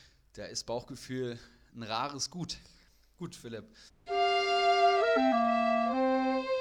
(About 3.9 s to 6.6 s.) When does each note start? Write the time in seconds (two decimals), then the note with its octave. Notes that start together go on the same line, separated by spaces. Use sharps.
4.10 G4 F5
5.02 A#4 E5
5.17 C4
5.32 A#3
5.48 E5
5.93 C4 C5